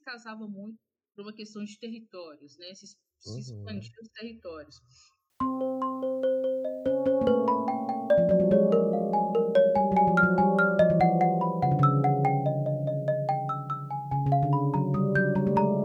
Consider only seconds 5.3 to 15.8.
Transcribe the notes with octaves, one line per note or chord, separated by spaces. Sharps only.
C4 C6
C5
C6
C5
C5
C5
D#5
C#4 C5
C#4 C5
A#3
A3 B4
B5
G5
G5
D5
F3
F#3 D5
G3
G#3 C#5
A#4
F5
G#5
A#4
C#5
G3 G#5
F#3
G#5
F3
F6
F#3
G3 G#5
F6
F3 D#5
E3
F3 F#5
F#5
B5
C#3 F#5
D3
C#3 E6
F#5
G5
D#5
D#5
D#5
D#5
G5
E6
E6
G#5
C#3 G#5
C#3
F5
D3
B5
F#3 A#5
G3 D#6
F#3 G6
G3 A#5
A3
G#3 A#5